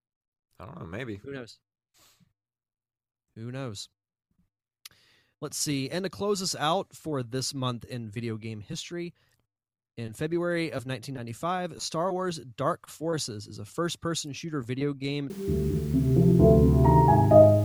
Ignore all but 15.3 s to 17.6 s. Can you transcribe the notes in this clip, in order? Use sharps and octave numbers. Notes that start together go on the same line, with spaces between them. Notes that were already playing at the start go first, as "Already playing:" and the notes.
Already playing: G3
D2
D2
C3
F3
D2
C3
D#3 A#5
G#2 G#5
G#2 D#5